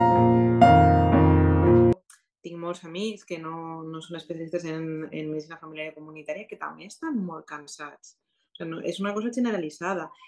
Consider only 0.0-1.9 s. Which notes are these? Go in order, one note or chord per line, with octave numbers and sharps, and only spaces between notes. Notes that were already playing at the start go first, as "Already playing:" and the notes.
Already playing: A#2 F3 F5 A#5
F3
A#2
F2 D#3 F5
F2 D#3
A#2 F3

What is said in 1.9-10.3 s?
tinc molts amics que no, no són especialistes en, en medicina familiar i comunitària que també estan molt cansats. O sigui, no, és una cosa generalitzada